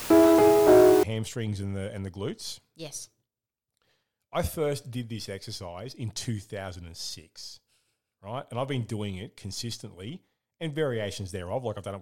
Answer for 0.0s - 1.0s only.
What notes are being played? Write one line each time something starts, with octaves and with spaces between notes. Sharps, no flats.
E4 G#4
E4 G#4
D#4 F#4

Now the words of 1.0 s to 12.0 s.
hamstrings and the and the glutes. Yes. I first did this exercise in 2006, right? And I've been doing it consistently and variations thereof. Like I've done it